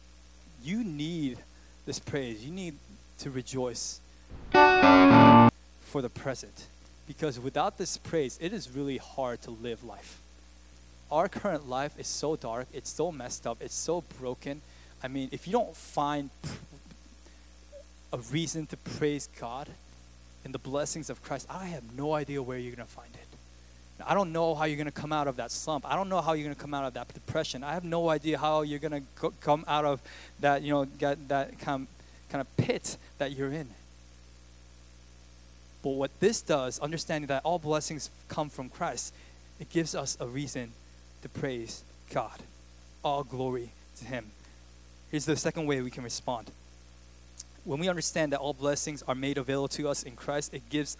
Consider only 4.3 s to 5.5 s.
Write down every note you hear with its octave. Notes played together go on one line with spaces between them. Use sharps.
D4 F#4
C#4 D4
A#2 D4